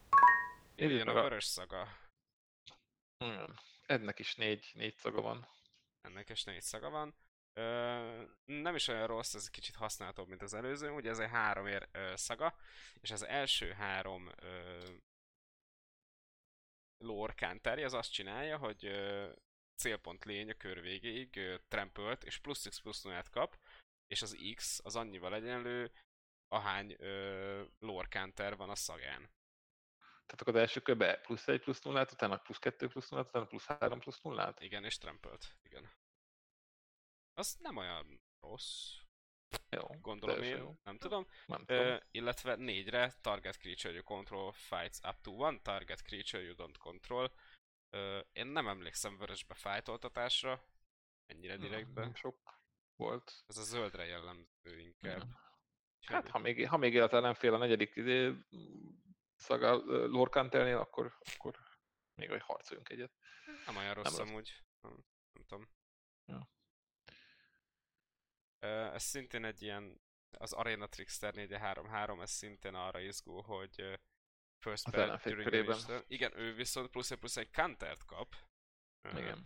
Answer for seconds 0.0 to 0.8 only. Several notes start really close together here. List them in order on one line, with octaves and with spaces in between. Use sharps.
C#6 G#6 B5 A#6